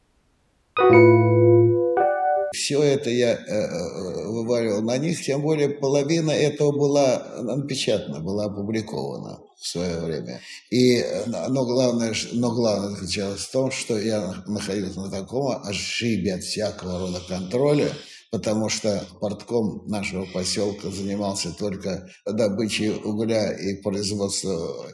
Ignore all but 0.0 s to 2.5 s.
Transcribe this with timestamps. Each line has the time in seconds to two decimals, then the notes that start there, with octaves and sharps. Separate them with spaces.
0.77 F#4 B4 D#6
0.90 A2 F4 B4 C#7
1.97 G4 D5 F#5